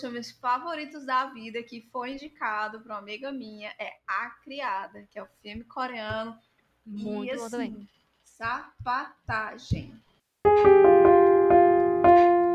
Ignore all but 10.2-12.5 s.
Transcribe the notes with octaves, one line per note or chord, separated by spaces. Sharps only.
G#4
G4
F4
F4
F4
F4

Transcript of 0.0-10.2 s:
filmes favoritos da vida que foi indicado para uma amiga minha é A Criada, que é o filme coreano. Muito e, bom assim, também. sapatagem.